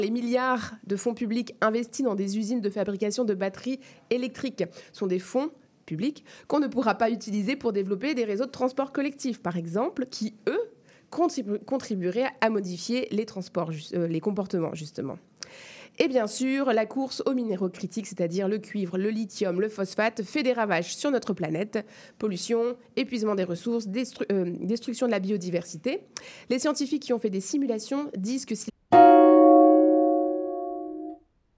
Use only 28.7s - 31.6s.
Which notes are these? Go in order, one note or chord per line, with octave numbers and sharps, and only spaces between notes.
D#4 F4 F#4 C#5 F5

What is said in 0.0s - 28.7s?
les milliards de fonds publics investis dans des usines de fabrication de batteries électriques sont des fonds publics qu'on ne pourra pas utiliser pour développer des réseaux de transport collectif, par exemple, qui, eux, contribu- contribueraient à modifier les transports, euh, les comportements, justement. Et bien sûr, la course aux minéraux critiques, c'est-à-dire le cuivre, le lithium, le phosphate, fait des ravages sur notre planète. Pollution, épuisement des ressources, destru- euh, destruction de la biodiversité. Les scientifiques qui ont fait des simulations disent que si